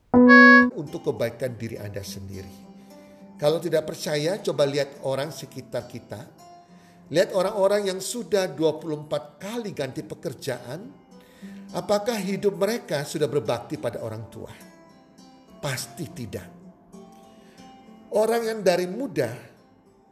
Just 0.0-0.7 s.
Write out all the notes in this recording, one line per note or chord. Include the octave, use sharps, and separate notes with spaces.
B3
C#5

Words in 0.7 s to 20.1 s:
untuk kebaikan diri Anda sendiri. Kalau tidak percaya, coba lihat orang sekitar kita. Lihat orang-orang yang sudah 24 kali ganti pekerjaan. Apakah hidup mereka sudah berbakti pada orang tua? Pasti tidak. Orang yang dari muda